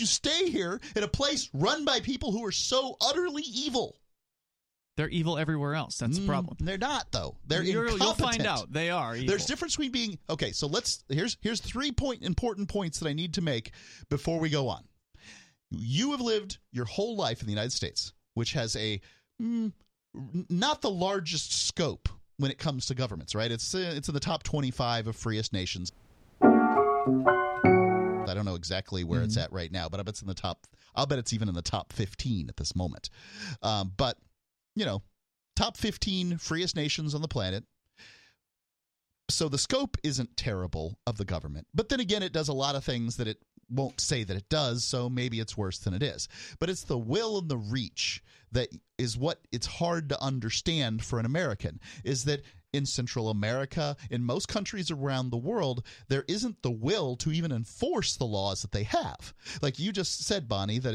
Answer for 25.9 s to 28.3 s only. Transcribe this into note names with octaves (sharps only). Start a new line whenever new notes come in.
A3 A#3 D4 F#4 G#4
G#4 F5 C#6
C3
F#4 D5 C6 F#6
A2 F#3 F#4 C#7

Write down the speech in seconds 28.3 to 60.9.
I don't know exactly where it's at right now, but I bet it's in the top. I'll bet it's even in the top 15 at this moment. Um, but you know, top 15 freest nations on the planet. So the scope isn't terrible of the government. But then again, it does a lot of things that it won't say that it does, so maybe it's worse than it is. But it's the will and the reach that is what it's hard to understand for an American is that in Central America, in most countries around the world, there isn't the will to even enforce the laws that they have. Like you just said, Bonnie, that